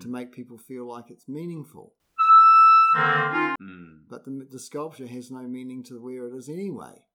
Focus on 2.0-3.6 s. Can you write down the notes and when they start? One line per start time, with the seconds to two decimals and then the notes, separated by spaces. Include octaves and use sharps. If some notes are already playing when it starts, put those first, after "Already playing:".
2.19 E6
2.94 D3 D#3 A#3 C4
3.31 C#4 D#4 F4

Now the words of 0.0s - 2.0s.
to make people feel like it's meaningful.